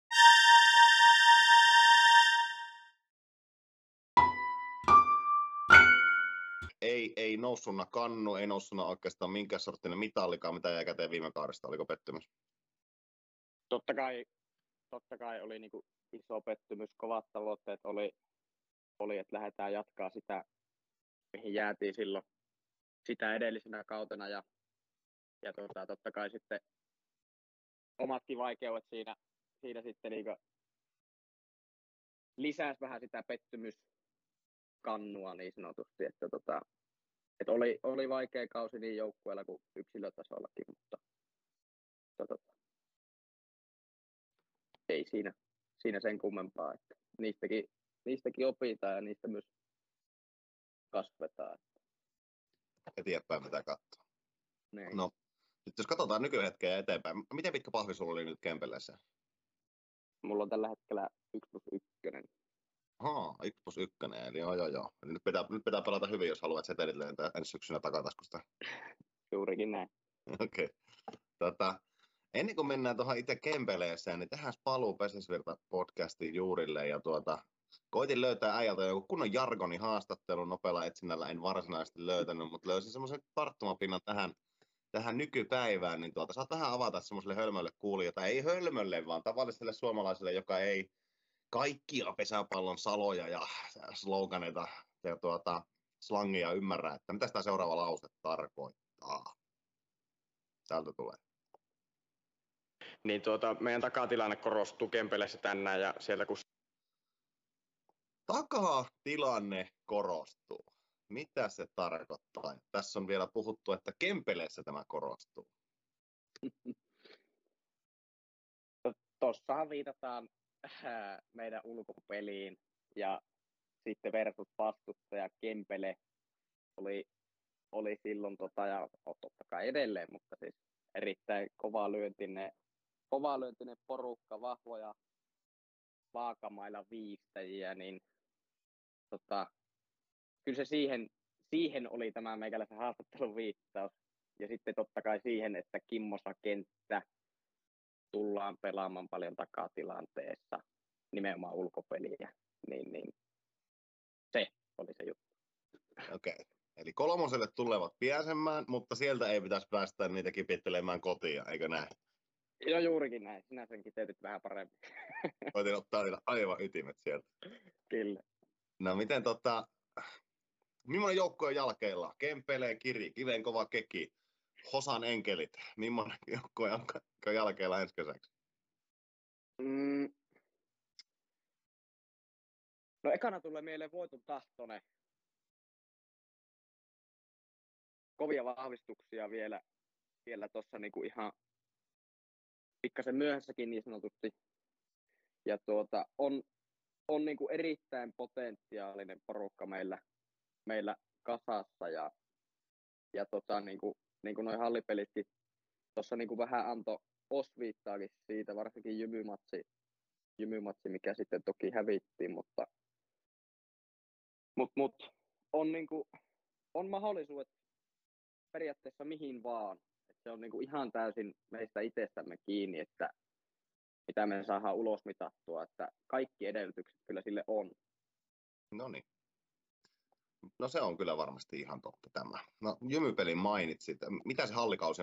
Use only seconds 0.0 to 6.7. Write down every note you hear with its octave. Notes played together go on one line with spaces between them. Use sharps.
A#5 G6 A6
B5
D6
F6 F#6 C#7